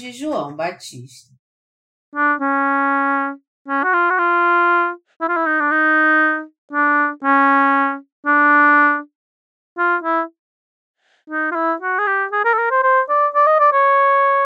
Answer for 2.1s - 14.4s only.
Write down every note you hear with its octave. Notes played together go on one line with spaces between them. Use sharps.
D4
C#4
C#4
F#4
F4
F#4
F4
E4
F4
E4
D#4
D4
D#4
D4
C#4
D4
F4
E4
D#4
F4
E4
F#4
G#4
G4
G#4
A#4
A4
A#4
C5
C5
D5
D5
D#5
D5
C#5